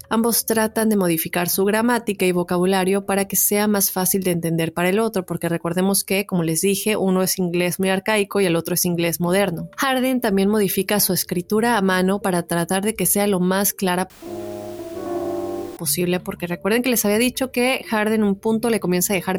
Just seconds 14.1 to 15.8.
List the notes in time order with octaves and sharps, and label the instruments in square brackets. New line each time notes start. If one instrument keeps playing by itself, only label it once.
[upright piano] E4
[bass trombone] G#2 [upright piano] F4
[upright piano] F4
E4
[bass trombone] G2 [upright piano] F#4
[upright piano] F4
E4
F4
G4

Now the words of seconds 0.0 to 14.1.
Ambos tratan de modificar su gramática y vocabulario para que sea más fácil de entender para el otro, porque recordemos que, como les dije, uno es inglés muy arcaico y el otro es inglés moderno. Harden también modifica su escritura a mano para tratar de que sea lo más clara